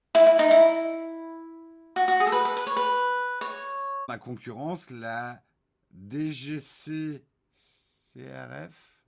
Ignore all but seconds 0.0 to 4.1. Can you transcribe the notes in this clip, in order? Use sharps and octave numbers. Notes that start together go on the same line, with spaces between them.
E4
E4
D#4
E4
F#4
F#4
G#4
A4
B4
B4
B4
C#5
B4
C#5